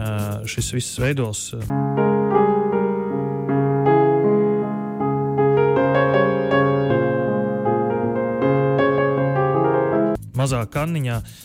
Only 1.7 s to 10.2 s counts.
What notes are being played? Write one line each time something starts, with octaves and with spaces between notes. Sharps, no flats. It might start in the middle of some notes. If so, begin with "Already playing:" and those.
Already playing: C#3 G#3
G#3 A#4
G4
G3 G#4
G3 A#4
C#3
C#3
E3 G#4
G#3
G#3
C#3 G#4
C#3 G#4
A#4
C#3 C5
C#5
G3 C#5
C#3 C#5
A#2 C5
G#3
A#2 G#4
A#4
A#2
C5
C#3 C5
C#3 C#5
C#5
C#3 C5
G4
E3 G#4
A#4
C5
G#3 E4